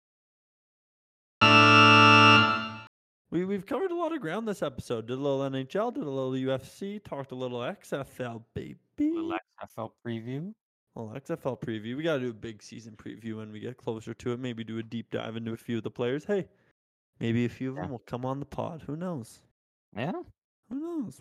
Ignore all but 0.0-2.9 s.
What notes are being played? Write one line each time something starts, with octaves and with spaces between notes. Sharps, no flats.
A2 D4 E6 F6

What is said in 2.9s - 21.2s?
we we've covered a lot of ground this episode. Did a little NHL, did a little UFC, talked a little XFL, baby. little XFL preview. Well, XFL preview. We got to do a big season preview when we get closer to it. Maybe do a deep dive into a few of the players. Hey, maybe a few of Yeah. them will come on the pod. Who knows? Yeah, Who knows?